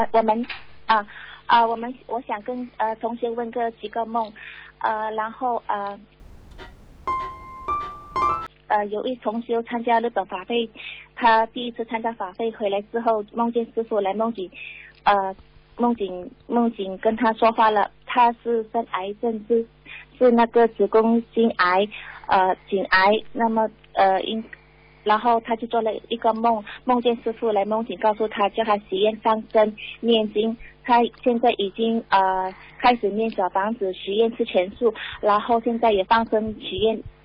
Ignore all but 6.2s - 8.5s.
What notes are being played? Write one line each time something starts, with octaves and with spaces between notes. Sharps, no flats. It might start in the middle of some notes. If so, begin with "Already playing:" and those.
C6
D6
C6
D6
E6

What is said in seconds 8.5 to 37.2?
呃，有一同学参加日本法会，他第一次参加法会回来之后，梦见师傅来梦境，呃，梦境梦境跟他说话了，他是生癌症是是那个子宫颈癌，呃，颈癌，那么呃因。然后他就做了一个梦，梦见师傅来梦境告诉他，叫他许愿放生念经。他现在已经呃开始念小房子许愿吃全素，然后现在也放生许愿